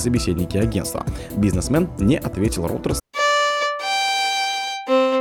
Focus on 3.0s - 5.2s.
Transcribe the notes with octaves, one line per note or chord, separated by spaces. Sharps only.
D5
G5
C4